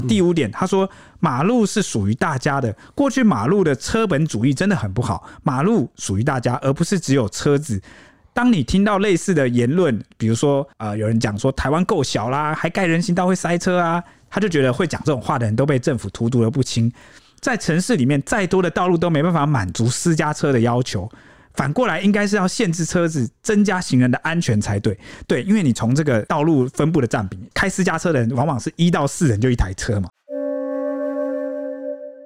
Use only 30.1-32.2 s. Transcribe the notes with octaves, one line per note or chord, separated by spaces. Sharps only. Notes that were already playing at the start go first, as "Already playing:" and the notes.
C#4 C5 D5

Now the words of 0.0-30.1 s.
第五点，他说马路是属于大家的。过去马路的车本主义真的很不好，马路属于大家，而不是只有车子。当你听到类似的言论，比如说啊、呃，有人讲说台湾够小啦，还盖人行道会塞车啊，他就觉得会讲这种话的人都被政府荼毒的不轻。在城市里面，再多的道路都没办法满足私家车的要求。反过来，应该是要限制车子，增加行人的安全才对。对，因为你从这个道路分布的占比，开私家车的人往往是一到四人就一台车嘛。